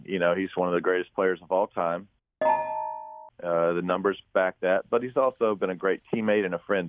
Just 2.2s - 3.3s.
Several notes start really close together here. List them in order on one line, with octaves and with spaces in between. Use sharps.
D#5 A#5 A5